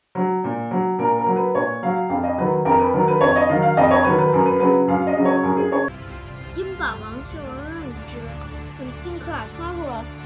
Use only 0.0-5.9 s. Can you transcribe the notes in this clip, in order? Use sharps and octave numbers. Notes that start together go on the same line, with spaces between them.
F#3
A#2
F#3
A#2 A#4
A#4
F#3
B4
A#2 C#5
F#3 F5
F2 F5
D#5
D#3 F#3 B4
F2 A#4
B4
D#3 F#3 A#4
B4
F2 C#5
D#5
D#3 F#3 F5
F5
F2 D#5
C#5
D#3 F#3 B4
B4
F#2 A#4
B4
C#3 F#3 B4
F#2 F5
D#5
C#3 F#3
C#5
F#2 A#4
G#4
C#3 C#5